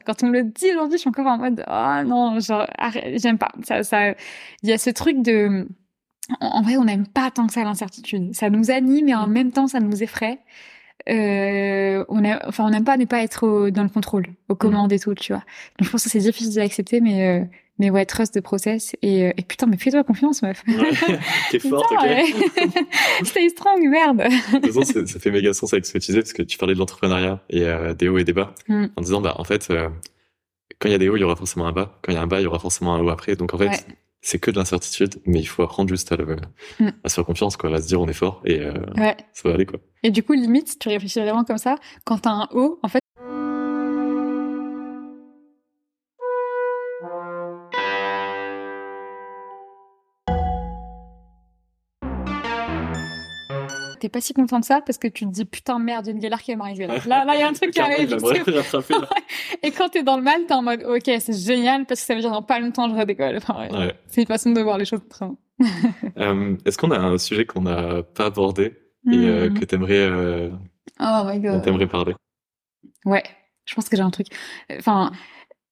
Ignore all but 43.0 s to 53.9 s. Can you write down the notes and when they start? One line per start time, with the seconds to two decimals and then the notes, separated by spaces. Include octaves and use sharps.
43.20 B3 D4
46.21 B4
47.03 F3
47.74 G4 B4
50.28 A1 D#2 F3 B4 F#5 G#5
52.02 C2
52.27 D4
52.44 A#3
52.68 E2
52.94 A6
53.50 C#3
53.69 F#6